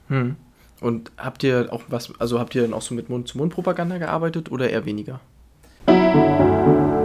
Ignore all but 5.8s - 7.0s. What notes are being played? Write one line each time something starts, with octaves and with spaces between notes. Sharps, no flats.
F#3 E4
D3
D2
D3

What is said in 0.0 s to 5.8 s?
Hm. Und habt ihr auch was, also habt ihr dann auch so mit Mund-zu-Mund-Propaganda gearbeitet oder eher weniger?